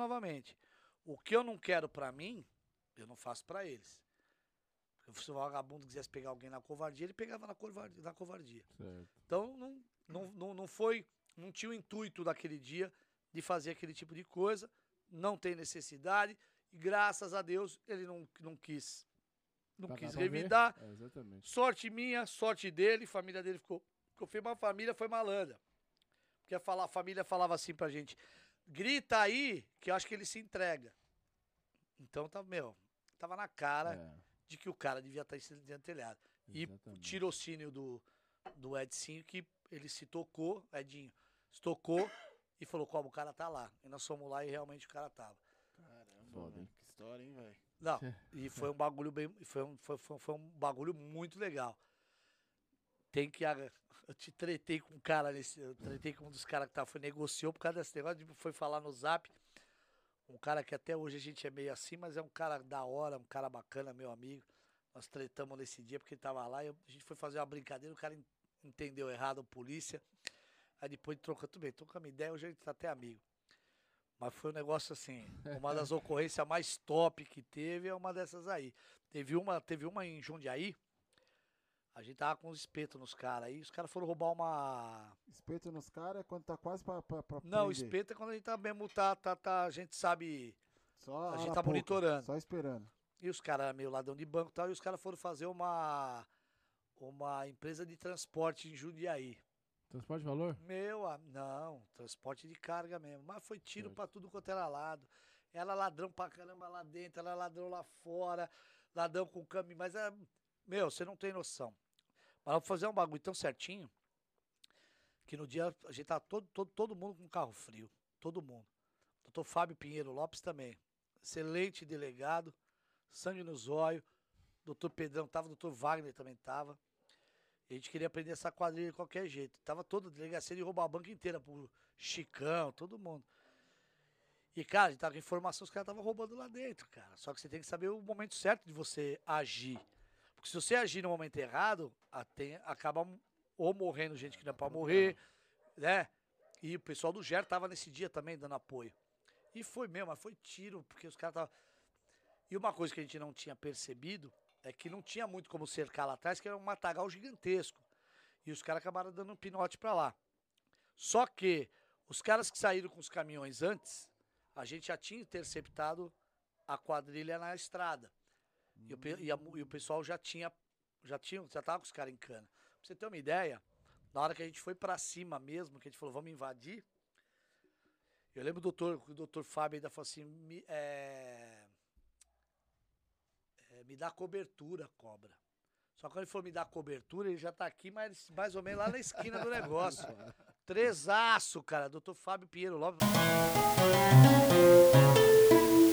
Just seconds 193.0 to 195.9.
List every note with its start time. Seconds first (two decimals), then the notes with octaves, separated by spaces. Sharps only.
193.01 G#3
193.15 E3
193.55 G#4
193.78 F#3
193.93 G3
194.11 C3
194.24 C#4
194.50 F3
194.93 C#3
195.16 A4
195.51 E4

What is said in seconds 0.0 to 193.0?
novamente, o que eu não quero para mim, eu não faço para eles. Se o vagabundo quisesse pegar alguém na covardia, ele pegava na covardia. Na covardia. Então, não, não, não, não foi. Não tinha o intuito daquele dia de fazer aquele tipo de coisa. Não tem necessidade. E graças a Deus ele não, não quis. Não pra quis revidar. É, sorte minha, sorte dele, família dele ficou porque uma família foi malandra. Porque a família falava assim pra gente: grita aí, que eu acho que ele se entrega. Então, tá, meu, tava na cara é. de que o cara devia estar tá em telhado. E o tirocínio do, do Edinho, que ele se tocou, Edinho, se tocou e falou: como o cara tá lá. E nós fomos lá e realmente o cara tava. Caramba, Foda, hein? que história, hein, velho? Não, e foi um bagulho bem. Foi um, foi, foi, foi um bagulho muito legal tem que. Eu te tretei com um cara nesse. Eu tretei com um dos caras que tava, foi, negociou por causa desse negócio, foi falar no zap. Um cara que até hoje a gente é meio assim, mas é um cara da hora, um cara bacana, meu amigo. Nós tretamos nesse dia porque ele tava lá e a gente foi fazer uma brincadeira, o cara entendeu errado, a polícia. Aí depois troca, tudo bem, trocamos ideia, hoje a gente tá até amigo. Mas foi um negócio assim, uma das ocorrências mais top que teve é uma dessas aí. Teve uma, teve uma em Jundiaí, a gente tava com os espetos nos caras aí, os caras foram roubar uma. Espeto nos caras é quando tá quase pra. pra, pra Não, espeto é quando a gente tá mesmo, tá, tá, tá a gente sabe. Só a gente tá pouca, monitorando. Só esperando. E os caras meio ladrão de banco e tal, e os caras foram fazer uma. Uma empresa de transporte em Jundiaí. Transporte de valor? Meu, não, transporte de carga mesmo. Mas foi tiro pra tudo quanto era lado. Era ladrão pra caramba lá dentro, era ladrão lá fora, ladrão com câmbio, mas é. Meu, você não tem noção. Mas vamos fazer um bagulho tão certinho que no dia a gente tá todo, todo, todo mundo com carro frio. Todo mundo. Doutor Fábio Pinheiro Lopes também. Excelente delegado. Sangue no zóio. Doutor Pedrão tava, doutor Wagner também tava. A gente queria aprender essa quadrilha de qualquer jeito. Tava toda a delegacia de roubar a banca inteira pro Chicão, todo mundo. E, cara, a gente tava com informação, os caras estavam roubando lá dentro, cara. Só que você tem que saber o momento certo de você agir. Porque se você agir no momento errado, tem, acaba ou morrendo gente que não é pra morrer, né? E o pessoal do GER tava nesse dia também dando apoio. E foi mesmo, mas foi tiro, porque os caras estavam. E uma coisa que a gente não tinha percebido é que não tinha muito como cercar lá atrás, que era um matagal gigantesco. E os caras acabaram dando um pinote pra lá. Só que os caras que saíram com os caminhões antes, a gente já tinha interceptado a quadrilha na estrada. E, o, e, a, e, o, pessoal já tinha, já tinha, já tava com os caras em cana. Pra você ter uma ideia, na hora que a gente foi para cima mesmo, que a gente falou, vamos invadir, eu lembro do doutor, o doutor Fábio ainda falou assim, é, é, me dá cobertura, cobra. Só que quando ele for me dar cobertura, ele já tá aqui, mas mais ou menos lá na esquina do negócio. Trezaço, cara. Doutor Fábio Pinheiro Lopes,